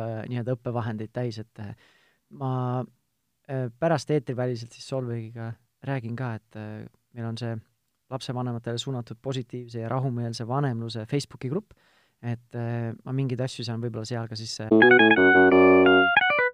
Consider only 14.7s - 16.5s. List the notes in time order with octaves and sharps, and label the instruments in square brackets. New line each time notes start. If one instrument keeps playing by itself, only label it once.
[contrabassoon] A2
[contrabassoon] B2 [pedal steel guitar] G#5
[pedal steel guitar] F#5
[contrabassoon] A2 [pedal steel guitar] G#5
[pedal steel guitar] G#5
[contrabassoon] F#2 [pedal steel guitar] F#5
[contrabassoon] F#2
[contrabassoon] F#2 [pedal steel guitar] D5
[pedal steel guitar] F5
G#5
F#5
D5
B4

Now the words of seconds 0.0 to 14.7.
nii-öelda õppevahendeid täis, et eh, ma eh, pärast eetriväliselt siis Solveigiga räägin ka, et meil on see lapsevanematele suunatud positiivse ja rahumeelse vanemluse Facebooki grupp et ma mingeid asju saan võib-olla seal ka siis